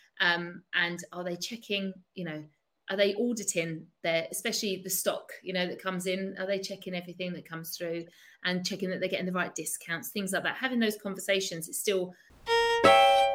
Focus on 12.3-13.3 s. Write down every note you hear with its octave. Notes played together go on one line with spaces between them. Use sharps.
A#4
C#5 E5 G5